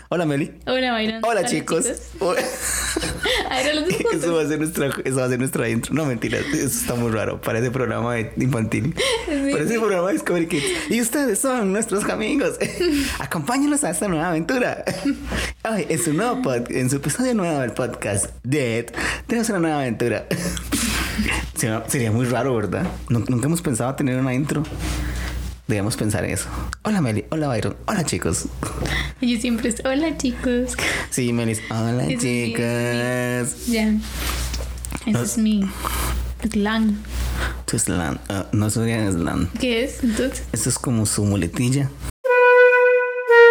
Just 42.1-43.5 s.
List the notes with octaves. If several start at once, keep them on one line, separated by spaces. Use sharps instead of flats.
C5
B4
A#4